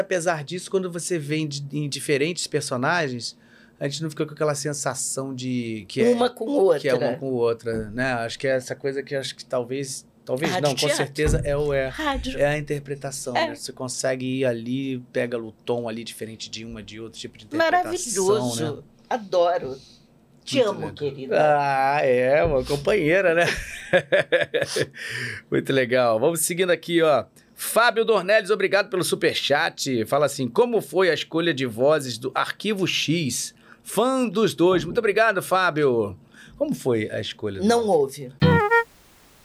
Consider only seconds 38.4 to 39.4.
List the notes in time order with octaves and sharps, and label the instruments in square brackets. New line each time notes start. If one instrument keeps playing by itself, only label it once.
[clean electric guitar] F#2 D#3 F#3 [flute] B4
[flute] A#4
G#4
A#4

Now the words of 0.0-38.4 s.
apesar disso, quando você vê em, di- em diferentes personagens, a gente não fica com aquela sensação de que é, uma com outra. que é uma com outra, né? Acho que é essa coisa que acho que talvez, talvez Rádio não, com teatro. certeza é o é, Rádio. é a interpretação, É. né? Você consegue ir ali, pega o tom ali diferente de uma de outro tipo de interpretação, Maravilhoso. né? Adoro. Te Muito amo, legal. querida. Ah, é, uma companheira, né? Muito legal. Vamos seguindo aqui, ó. Fábio Dornelles, obrigado pelo superchat. Fala assim: como foi a escolha de vozes do Arquivo X? Fã dos dois. Muito obrigado, Fábio. Como foi a escolha? Não houve.